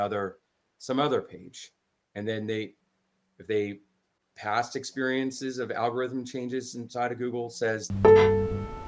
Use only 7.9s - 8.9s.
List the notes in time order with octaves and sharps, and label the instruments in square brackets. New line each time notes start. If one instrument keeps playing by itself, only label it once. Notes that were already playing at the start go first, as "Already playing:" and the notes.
Already playing: [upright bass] G2
[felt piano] A4
[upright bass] G2